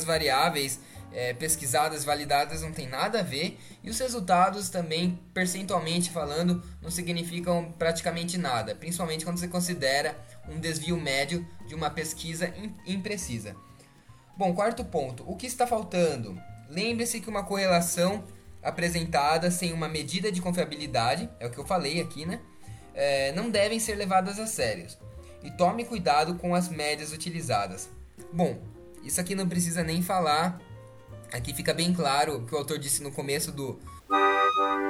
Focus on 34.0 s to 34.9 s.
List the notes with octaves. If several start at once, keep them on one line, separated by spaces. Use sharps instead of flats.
D4 G4 B4 D#6
D4 G4 B4